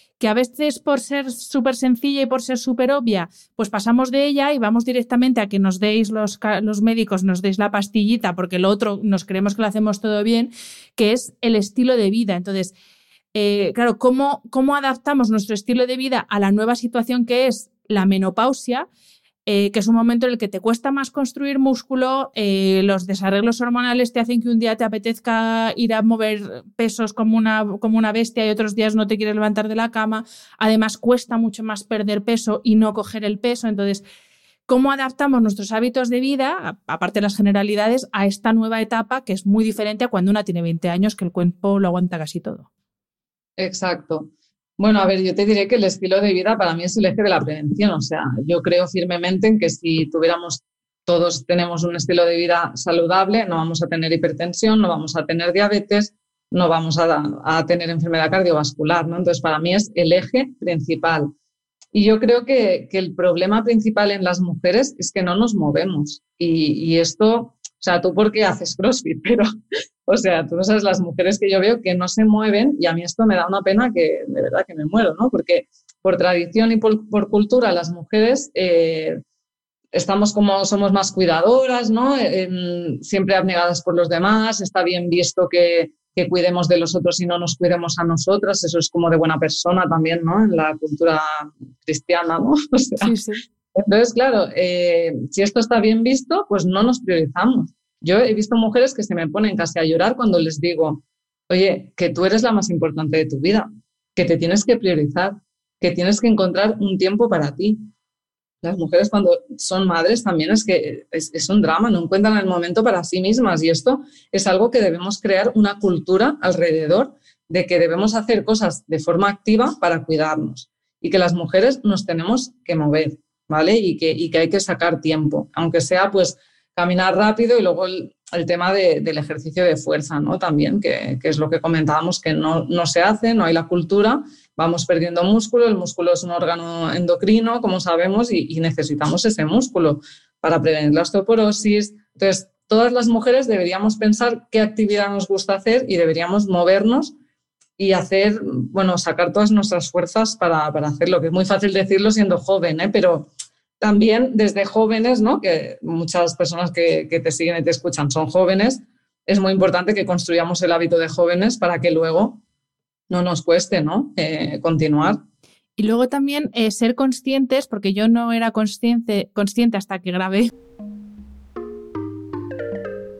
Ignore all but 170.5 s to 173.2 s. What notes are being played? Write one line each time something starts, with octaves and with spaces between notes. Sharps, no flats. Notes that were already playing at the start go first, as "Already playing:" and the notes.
Already playing: C4 A#4
G#3
C2
A#3 F4 G#4
G#2 D#4 G4
G#2 D4 F4
C5
A#4 D5
G3 D5
G#4 C5